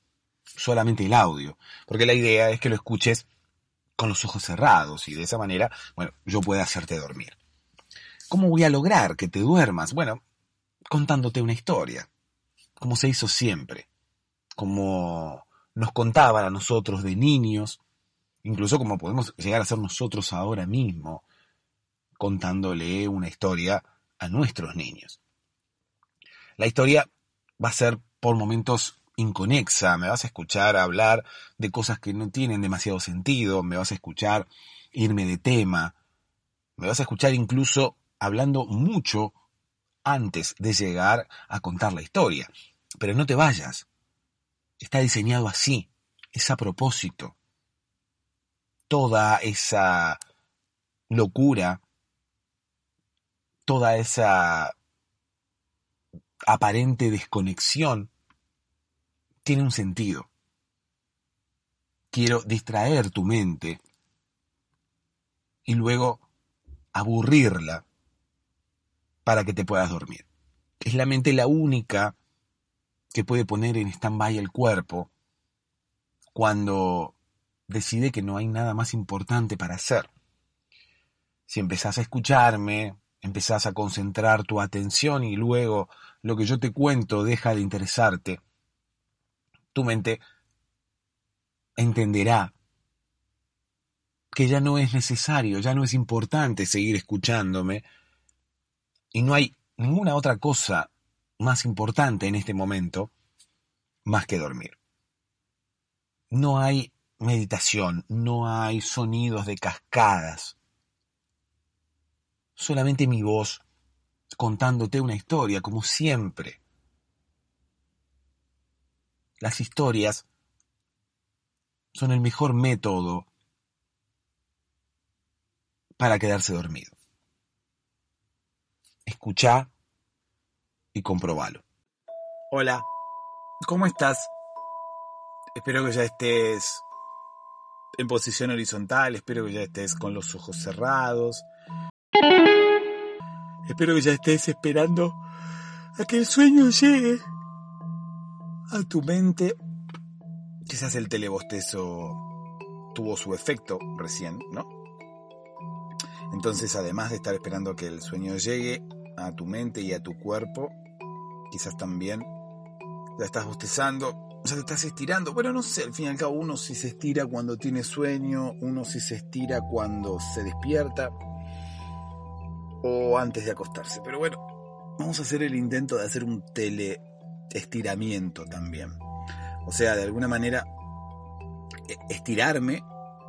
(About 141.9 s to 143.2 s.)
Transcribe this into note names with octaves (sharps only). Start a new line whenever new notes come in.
G#4
D4
F#4
E4
G#4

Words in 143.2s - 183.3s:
espero que ya estés esperando a que el sueño llegue a tu mente. Quizás el telebostezo tuvo su efecto recién, ¿no? Entonces, además de estar esperando a que el sueño llegue a tu mente y a tu cuerpo, quizás también ya estás bostezando ya te estás estirando. Bueno, no sé, al fin y al cabo uno si se estira cuando tiene sueño, uno si se estira cuando se despierta o antes de acostarse. Pero bueno, vamos a hacer el intento de hacer un tele estiramiento también. O sea, de alguna manera e, estirarme